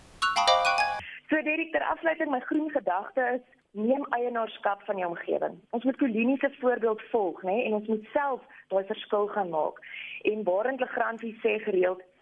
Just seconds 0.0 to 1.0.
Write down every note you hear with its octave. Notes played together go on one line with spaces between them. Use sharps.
C#6 E6 F#6 F7
F5 G5 A5 B5 C#6 D#6
C5 D#5 F5 G5 B5 D6
G5 C#6 F#6 D#7
G#5 G#6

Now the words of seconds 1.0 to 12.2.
So Derek, ter afsluiting my groen gedagte is neem eienaarskap van jou omgewing. Ons moet Colini se voorbeeld volg, nê, en ons moet self daai verskil gaan maak. En Barend Legrandie sê gereeld,